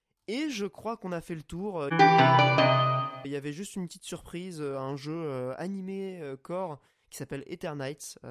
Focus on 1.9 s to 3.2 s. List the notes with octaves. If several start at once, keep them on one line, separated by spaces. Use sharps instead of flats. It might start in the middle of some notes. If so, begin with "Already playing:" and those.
Already playing: E3
G4
C3 B4
D5
C3 D#5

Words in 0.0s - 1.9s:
Et je crois qu'on a fait le tour.